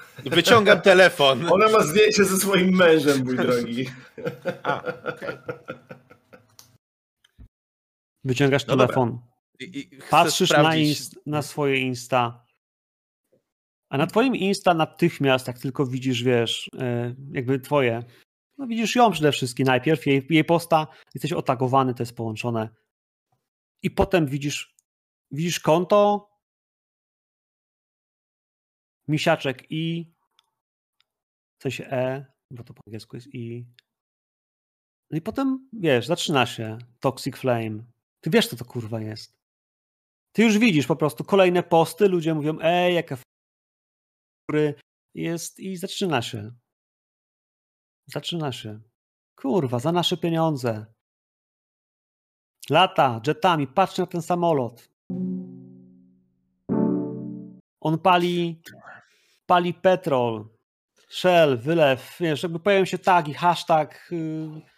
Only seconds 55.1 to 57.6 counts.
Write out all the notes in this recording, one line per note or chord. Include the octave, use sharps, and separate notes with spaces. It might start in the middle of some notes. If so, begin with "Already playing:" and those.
Already playing: C3 F#3 C4
C3 F#3 A3 D4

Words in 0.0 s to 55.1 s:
Wyciągam telefon. Ona ma zdjęcie ze swoim mężem, mój drogi. A, okej. wyciągasz No telefon, I, i patrzysz na, sprawdzić- na swoje Insta, a na twoim Insta natychmiast, jak tylko widzisz, wiesz, e, jakby twoje, no widzisz ją przede wszystkim najpierw, jej, jej posta, jesteś otagowany, to jest połączone. I potem widzisz, widzisz konto, misiaczek i, sensie E, bo to po angielsku jest i. No i potem, wiesz, zaczyna się Toxic Flame. Ty wiesz, co to kurwa jest. Ty już widzisz po prostu kolejne posty, ludzie mówią, ej, jaka fury jest i zaczyna się. Zaczyna się. Kurwa, za nasze pieniądze. Lata jetami, patrz na ten samolot.